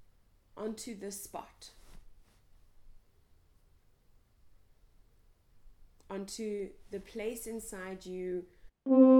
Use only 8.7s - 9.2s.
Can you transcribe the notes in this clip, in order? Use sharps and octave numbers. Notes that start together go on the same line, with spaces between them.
C4